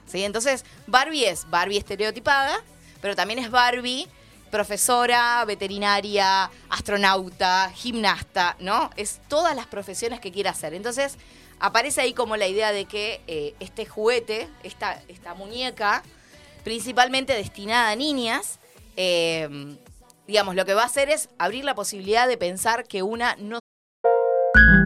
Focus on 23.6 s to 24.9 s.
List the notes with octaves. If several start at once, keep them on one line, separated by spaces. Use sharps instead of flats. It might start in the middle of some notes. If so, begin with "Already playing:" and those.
A#4 C5 F5
A1 A3 F#6 G#6
E3 G3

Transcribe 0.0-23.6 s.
¿sí? Entonces, Barbie es Barbie estereotipada, pero también es Barbie profesora, veterinaria, astronauta, gimnasta, ¿no? Es todas las profesiones que quiere hacer. Entonces, aparece ahí como la idea de que eh, este juguete, esta muñeca, principalmente destinada a niñas, eh, digamos, lo que va a hacer es abrir la posibilidad de pensar que una no